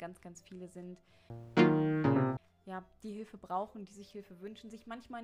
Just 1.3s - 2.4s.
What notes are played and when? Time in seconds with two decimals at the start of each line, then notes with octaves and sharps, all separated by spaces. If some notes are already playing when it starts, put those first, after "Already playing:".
Already playing: A#2
1.57 D#3 F#3 A#3 F4
2.04 A#2 C#3
2.16 C3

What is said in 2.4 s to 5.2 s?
ja, die Hilfe brauchen, die sich Hilfe wünschen, sich manchmal